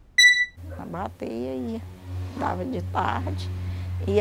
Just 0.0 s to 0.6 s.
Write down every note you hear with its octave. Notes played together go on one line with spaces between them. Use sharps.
B6